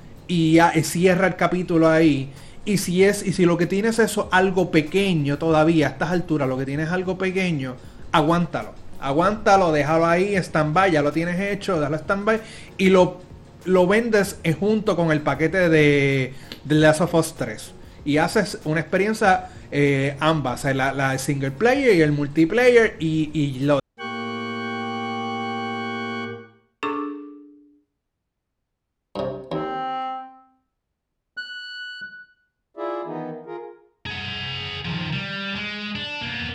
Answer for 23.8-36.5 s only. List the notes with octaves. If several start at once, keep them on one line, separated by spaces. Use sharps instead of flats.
A2 A#3 G4 G5 C#6 F#6
D4 G#4 A4 C#6 D6
G2 C3
D#2 C4
F#6
E4 F4 G#4 D5 E5
D#3 E3 B3 D#4
F4 G#4 A#4
G#4 F#5
D#3 F3
G3
G#3
D4
A#3 B3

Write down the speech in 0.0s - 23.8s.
y cierra el capítulo ahí. Y si es, y si lo que tienes es eso algo pequeño todavía, a estas alturas, lo que tienes es algo pequeño, aguántalo. Aguántalo, déjalo ahí, stand-by, ya lo tienes hecho, déjalo stand-by y lo lo vendes junto con el paquete de, The Last of Us 3 y haces una experiencia eh, ambas, la, la, single player y el multiplayer y, lo